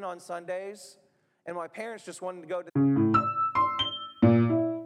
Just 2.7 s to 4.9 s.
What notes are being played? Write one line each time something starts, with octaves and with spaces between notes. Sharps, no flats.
C#3
A2
E6
C6
G7
A#2
E4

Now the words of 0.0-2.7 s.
on Sundays, and my parents just wanted to go to